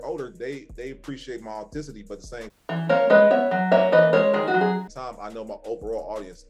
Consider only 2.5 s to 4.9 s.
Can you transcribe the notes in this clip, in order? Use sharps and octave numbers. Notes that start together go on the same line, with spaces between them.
E3
A#3 A#4 C#5
G#3 B4 D#5
B3 C#5 E5
F#3
A#3 C#5 E5
E3 B4 D#5
G#3 A#4 C#5
D#3 G#4
F#4
F#3
G#4